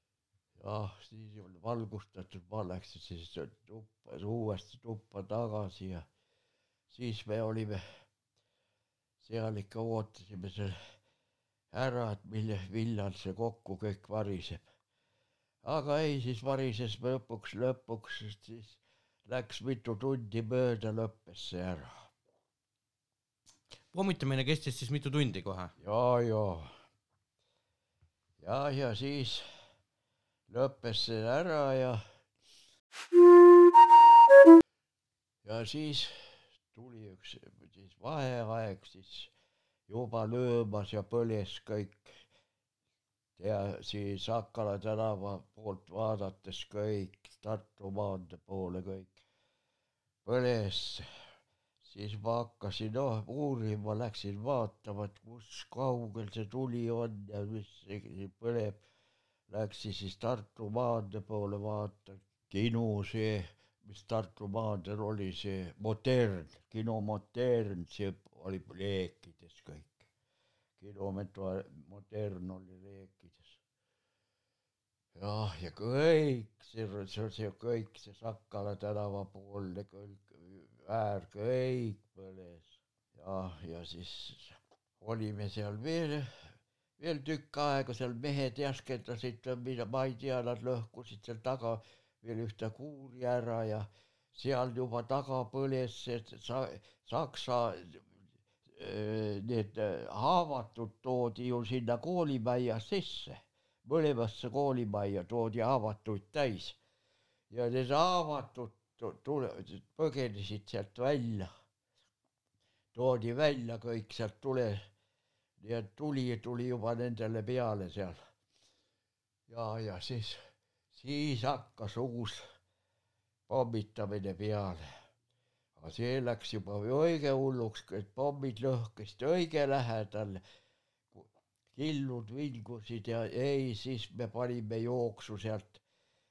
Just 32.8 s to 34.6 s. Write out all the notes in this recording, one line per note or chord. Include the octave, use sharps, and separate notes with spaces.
F4
A#5
A#5
C#5
E4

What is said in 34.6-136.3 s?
ja siis tuli üks siis vaheaeg, siis juba löömas ja põles kõik. ja siis Akala tänava poolt vaadates kõik, Tartu maantee poole kõik põles. siis ma hakkasin noh uurima, läksin vaatama, et kus kaugel see tuli on ja mis põleb. läksin siis Tartu maantee poole vaata, kino see, mis Tartu maanteel oli, see Modern, kino Modern, see oli leekides kõik. kilomeetri Modern oli leekides. jah, ja kõik see, see, see kõik see Sakala tänava poolne kõik, äär kõik põles. jah, ja siis olime seal veel veel tükk aega seal mehed jaskendasid, mida ma ei tea, nad lõhkusid seal taga veel ühte kuuri ära ja seal juba taga põles see sa, Saksa need haavatud toodi ju sinna koolimajja sisse, mõlemasse koolimajja toodi haavatuid täis. Ja need haavatud tule, põgenesid sealt välja, toodi välja kõik sealt tule et tuli tuli juba nendele peale seal. ja, ja siis, siis hakkas uus pommitamine peale. aga see läks juba õige hulluks, et pommid lõhkesid õige lähedal. killud vingusid ja ei, siis me panime jooksu sealt,